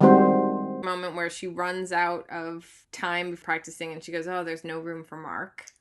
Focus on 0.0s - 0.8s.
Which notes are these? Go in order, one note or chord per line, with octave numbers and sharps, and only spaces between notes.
D#3 G3 G#3 C4 F#4 C5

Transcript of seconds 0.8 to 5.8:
moment where she runs out of time practicing and she goes, Oh, there's no room for Mark.